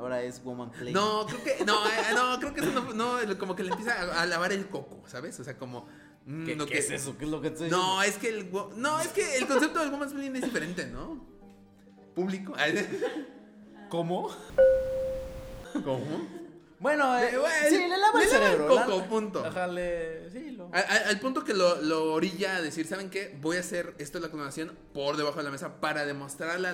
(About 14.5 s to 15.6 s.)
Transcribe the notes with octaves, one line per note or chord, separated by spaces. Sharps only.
C5